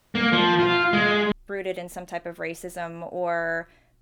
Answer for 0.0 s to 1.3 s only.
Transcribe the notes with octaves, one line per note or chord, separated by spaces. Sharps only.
A#3
F3
F4
G#3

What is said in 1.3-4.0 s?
rooted in some type of racism or,